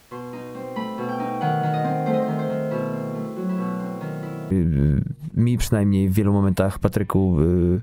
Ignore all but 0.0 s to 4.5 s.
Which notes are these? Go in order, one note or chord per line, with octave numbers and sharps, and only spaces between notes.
B2 C6
D#4
C4
A3 B5
B2
G5
D#4
D#3 F#5
D#3
D#5
C4
A3 C5
D#5
C5
D#3
C5
D#3
B2 E4
C4
A3
F#3 F#4
E4
B2 F#4
C4
D#3
E4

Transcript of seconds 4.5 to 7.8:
y, mi przynajmniej w wielu momentach, Patryku, y,